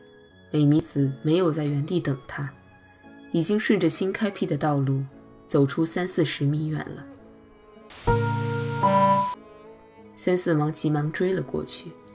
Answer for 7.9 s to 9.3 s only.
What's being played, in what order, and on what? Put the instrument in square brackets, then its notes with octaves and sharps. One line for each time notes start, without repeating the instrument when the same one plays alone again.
[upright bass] A2 C#3 [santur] A#4
[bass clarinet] G3 [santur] B5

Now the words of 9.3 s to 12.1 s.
三四郎急忙追了过去，